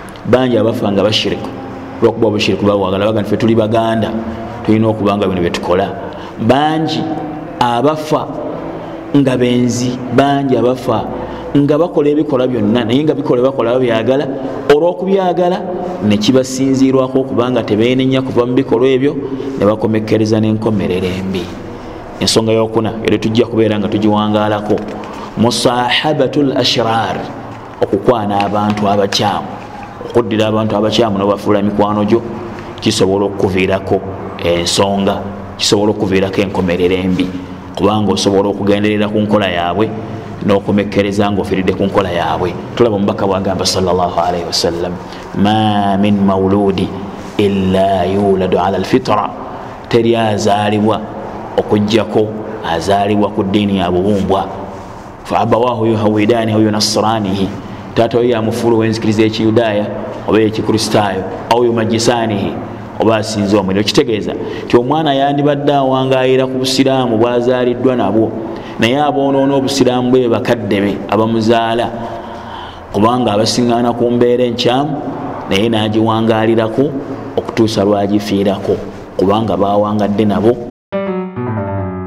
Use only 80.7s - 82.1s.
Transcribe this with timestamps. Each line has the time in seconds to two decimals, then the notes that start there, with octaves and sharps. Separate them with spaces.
80.92 G3
81.07 F#3
81.36 B2
81.47 A2
81.57 G2
81.67 G2
81.78 F#2